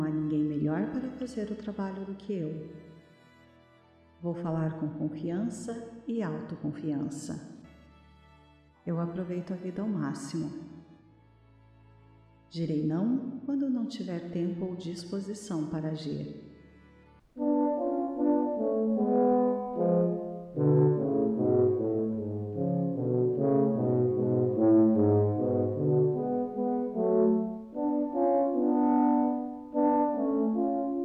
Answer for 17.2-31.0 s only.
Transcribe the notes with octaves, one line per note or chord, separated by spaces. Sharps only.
B3 D4
C#4 F4
B3 D4
A3 C#4
G#3 B3
F3 G#3
B2 D3
A2 C#3
G#2 B2
A2
G#2
C#3 F3
B2 D3
A2 C#3
G#2 B2
G#2 B2
A2
G#2
G#2 B2
B2 D3
G#3 B3
G#3 B3
F#3 A3
B3 D4
C#4 F4
B3 D4
B3 D4
A3 C#4
C#4 F4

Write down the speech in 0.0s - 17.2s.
há ninguém melhor para fazer o trabalho do que eu. Vou falar com confiança e autoconfiança. Eu aproveito a vida ao máximo Direi não quando não tiver tempo ou disposição para agir.